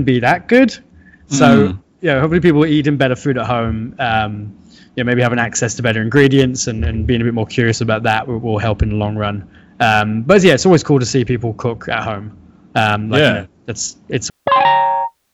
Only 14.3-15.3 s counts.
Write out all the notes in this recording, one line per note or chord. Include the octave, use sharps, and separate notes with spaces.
C#5 G5 G#5 A#5 C6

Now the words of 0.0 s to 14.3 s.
be that good. So Mm. Yeah, hopefully people are eating better food at home. Um, yeah, maybe having access to better ingredients and, and being a bit more curious about that will, will help in the long run. Um, but yeah, it's always cool to see people cook at home. Um, like, Yeah. you know, that's it's